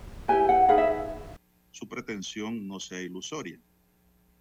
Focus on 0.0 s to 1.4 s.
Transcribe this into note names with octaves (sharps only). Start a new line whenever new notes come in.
E4 G4 B4 G#5
F#5
D#4 G#4 B4 F5
E5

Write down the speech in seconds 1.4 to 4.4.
su pretensión no sea ilusoria.